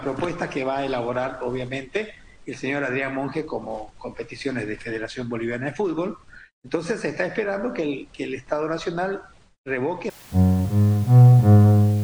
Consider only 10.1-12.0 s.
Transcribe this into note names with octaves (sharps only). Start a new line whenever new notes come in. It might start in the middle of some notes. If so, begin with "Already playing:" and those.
F#2
G#2
B2
G#2